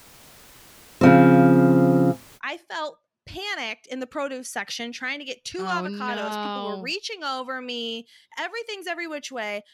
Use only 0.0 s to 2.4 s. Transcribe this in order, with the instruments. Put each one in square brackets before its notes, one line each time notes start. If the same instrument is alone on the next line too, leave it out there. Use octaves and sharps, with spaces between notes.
[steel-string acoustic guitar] C#3 F3 C4